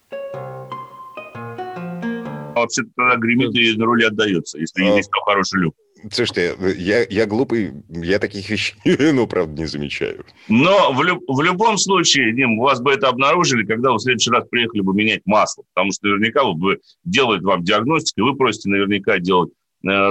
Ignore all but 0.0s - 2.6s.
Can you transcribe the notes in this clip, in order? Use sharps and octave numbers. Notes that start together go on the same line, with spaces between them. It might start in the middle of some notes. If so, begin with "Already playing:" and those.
C#5
C2
C6
D#5
A#2
F#4
F3
A#3
D2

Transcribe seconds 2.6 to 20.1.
вообще-то тогда гремит и на руле отдается, если а... есть там хороший люфт. Слушайте, я, я глупый, я таких вещей, ну, правда, не замечаю. Но в, люб, в любом случае, Дим, вас бы это обнаружили, когда вы в следующий раз приехали бы менять масло, потому что наверняка вы бы делали вам диагностику, вы просите наверняка делать, э,